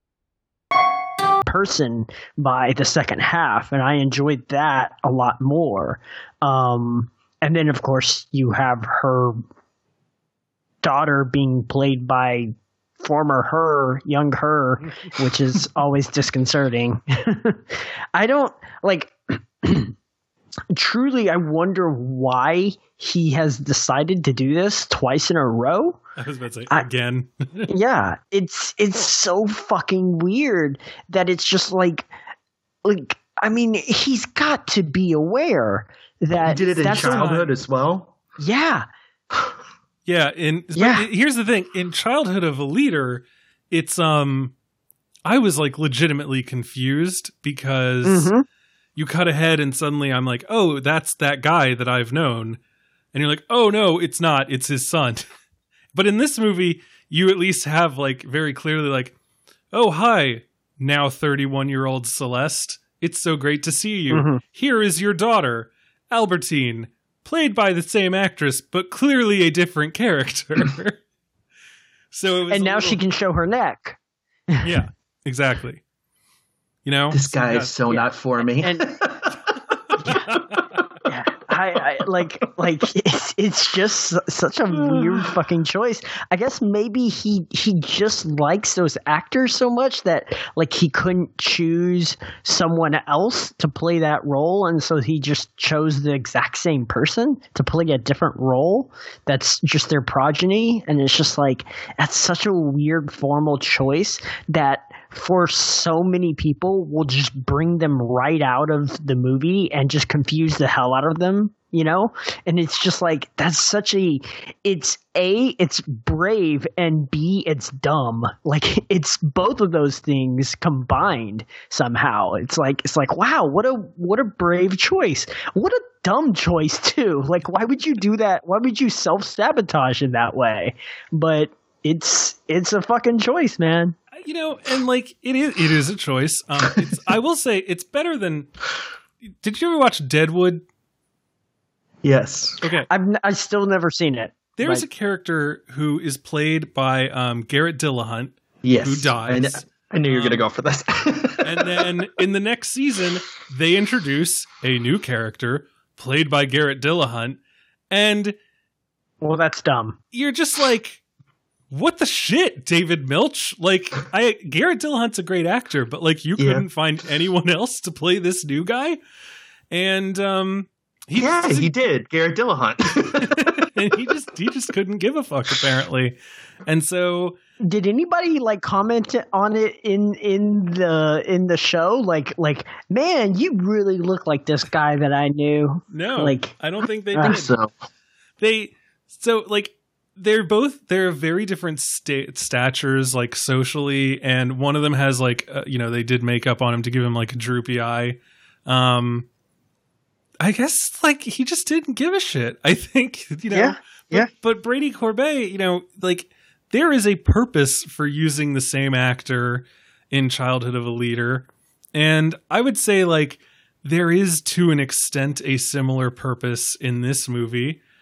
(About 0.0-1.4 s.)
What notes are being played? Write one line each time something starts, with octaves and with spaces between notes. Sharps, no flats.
F5 F#5 C#6
G4